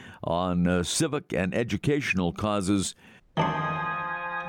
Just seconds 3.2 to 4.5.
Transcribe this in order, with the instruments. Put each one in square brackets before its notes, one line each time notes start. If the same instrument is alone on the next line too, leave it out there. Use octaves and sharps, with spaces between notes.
[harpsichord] D#3 D4 C6 [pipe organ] F3 G#5 D#6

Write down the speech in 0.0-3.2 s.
on uh, civic and educational causes